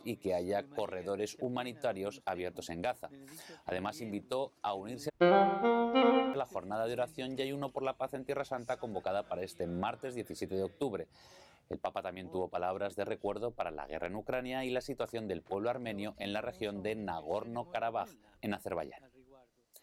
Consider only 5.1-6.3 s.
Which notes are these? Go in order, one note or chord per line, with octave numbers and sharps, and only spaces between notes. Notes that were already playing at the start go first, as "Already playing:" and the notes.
F3
G3
A#3
C4
A#3
C4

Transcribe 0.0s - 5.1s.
y que haya corredores humanitarios abiertos en Gaza. Además, invitó a unirse